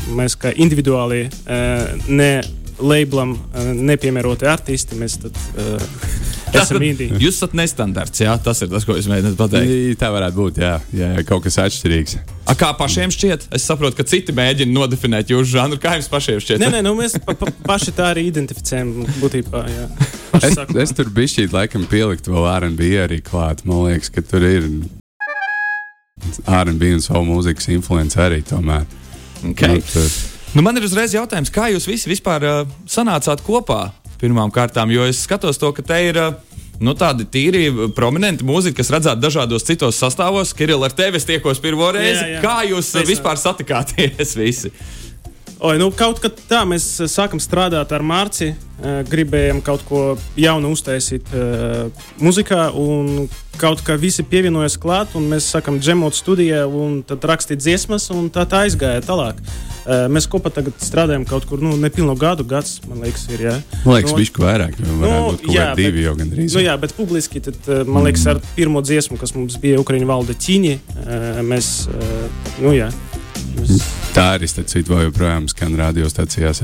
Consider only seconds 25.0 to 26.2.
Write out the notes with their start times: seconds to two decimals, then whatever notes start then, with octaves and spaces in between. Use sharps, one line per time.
25.21 G#5
25.28 D5
25.34 G#5
25.41 G5
25.48 G#5